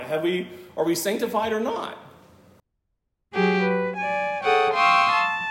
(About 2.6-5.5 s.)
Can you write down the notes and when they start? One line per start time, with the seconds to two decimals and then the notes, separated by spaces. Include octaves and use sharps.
3.33 F#3 G4 G#4
3.64 B4
3.97 D5 G#5
4.43 G#4 A4 C#5 F#5 G5 D#6
4.74 F5 G5 C6 C#6 D#6 E6
5.12 A5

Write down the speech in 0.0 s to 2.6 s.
Have we, are we sanctified or not?